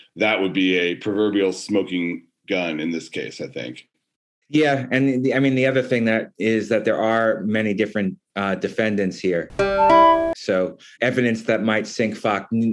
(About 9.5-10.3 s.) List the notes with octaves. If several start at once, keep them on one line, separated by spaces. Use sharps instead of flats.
G3
A5
E4 B5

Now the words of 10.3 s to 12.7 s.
So evidence that might sink Fox,